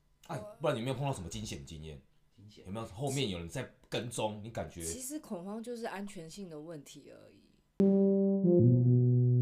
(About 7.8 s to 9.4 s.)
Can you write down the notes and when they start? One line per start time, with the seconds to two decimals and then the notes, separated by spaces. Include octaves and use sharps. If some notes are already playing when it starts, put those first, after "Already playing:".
Already playing: G3
8.43 F3
8.59 A2
8.64 B2
8.84 B2